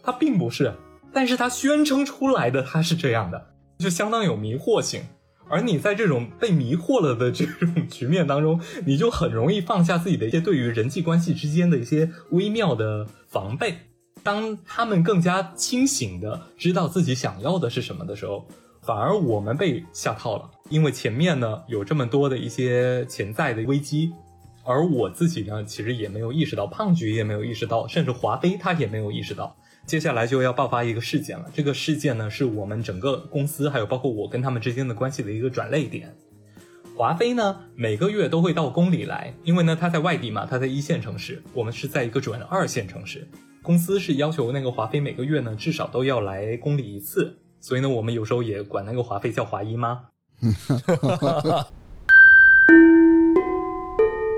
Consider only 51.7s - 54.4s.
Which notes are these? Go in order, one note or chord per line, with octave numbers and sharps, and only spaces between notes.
G6
E4
F#4
A4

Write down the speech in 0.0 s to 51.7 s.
他并不是，但是他宣称出来的他是这样的，就相当有迷惑性。而你在这种被迷惑了的这种局面当中，你就很容易放下自己的一些对于人际关系之间的一些微妙的防备。当他们更加清醒的知道自己想要的是什么的时候，反而我们被下套了。因为前面呢有这么多的一些潜在的危机，而我自己呢其实也没有意识到，胖菊也没有意识到，甚至华妃她也没有意识到。接下来就要爆发一个事件了。这个事件呢，是我们整个公司，还有包括我跟他们之间的关系的一个转泪点。华妃呢，每个月都会到宫里来，因为呢，她在外地嘛，她在一线城市，我们是在一个准二线城市。公司是要求那个华妃每个月呢，至少都要来宫里一次，所以呢，我们有时候也管那个华妃叫华姨妈。